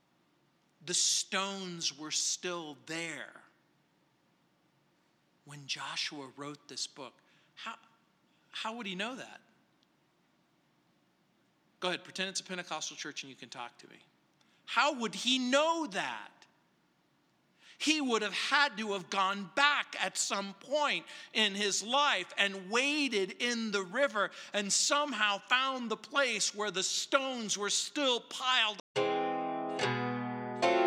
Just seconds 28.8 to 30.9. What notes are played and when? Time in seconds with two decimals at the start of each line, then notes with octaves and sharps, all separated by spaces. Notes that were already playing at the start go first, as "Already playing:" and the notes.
28.96 E3 G#3 C4
29.79 B2 G#3 B3
30.62 F#3 A3 C4 F4